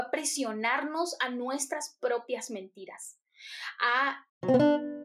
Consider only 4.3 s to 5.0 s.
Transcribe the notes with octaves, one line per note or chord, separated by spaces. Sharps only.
F#3
C4
B3
D4